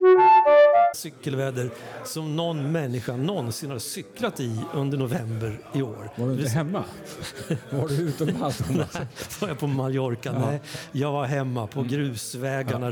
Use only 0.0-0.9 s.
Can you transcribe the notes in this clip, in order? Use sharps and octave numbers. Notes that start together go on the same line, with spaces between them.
F#4
A5
D5
F5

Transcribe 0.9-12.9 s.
cykelväder som någon människa någonsin har cyklat i under november i år. Var du inte hemma? Var du utomlands? Var jag på Mallorca? Nej, jag var hemma på grusvägarna